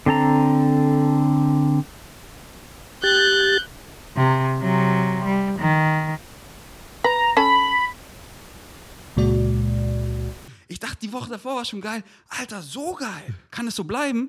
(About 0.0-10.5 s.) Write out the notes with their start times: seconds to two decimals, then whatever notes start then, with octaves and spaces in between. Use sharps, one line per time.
0.06 D3 C4 A4 A#5
3.03 G4 F#6 G6 A6
4.17 C3
4.60 C3 F#3
5.25 G3
5.59 D#3
7.04 B4 A#5
7.37 C#4 A4 A5 B5
9.17 C#2 A#2 G#3 F#4 D5